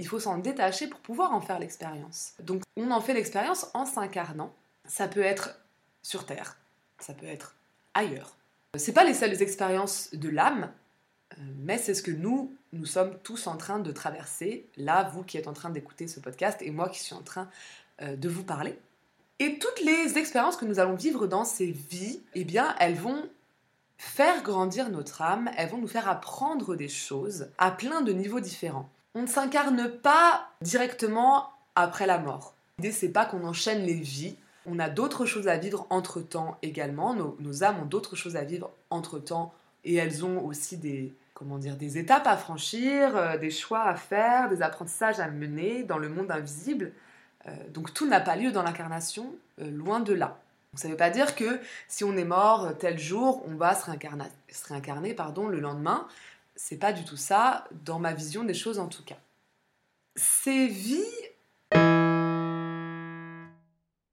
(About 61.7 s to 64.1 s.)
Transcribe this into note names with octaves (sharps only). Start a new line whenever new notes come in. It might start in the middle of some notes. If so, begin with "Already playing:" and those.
E3 D#5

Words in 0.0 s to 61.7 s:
Il faut s'en détacher pour pouvoir en faire l'expérience. Donc on en fait l'expérience en s'incarnant. Ça peut être sur Terre, ça peut être ailleurs. C'est pas les seules expériences de l'âme, euh, mais c'est ce que nous, nous sommes tous en train de traverser. Là, vous qui êtes en train d'écouter ce podcast et moi qui suis en train euh, de vous parler. Et toutes les expériences que nous allons vivre dans ces vies, eh bien, elles vont faire grandir notre âme, elles vont nous faire apprendre des choses à plein de niveaux différents. On ne s'incarne pas directement après la mort. L'idée, c'est pas qu'on enchaîne les vies. On a d'autres choses à vivre entre temps également. Nos, âmes ont d'autres choses à vivre entre temps et elles ont aussi des, comment dire, des étapes à franchir, euh, des choix à faire, des apprentissages à mener dans le monde invisible. Euh, donc tout n'a pas lieu dans l'incarnation, euh, loin de là. Ça ne veut pas dire que si on est mort tel jour, on va se réincarner, le lendemain. C'est pas du tout ça, dans ma vision des choses en tout cas. Ces vies,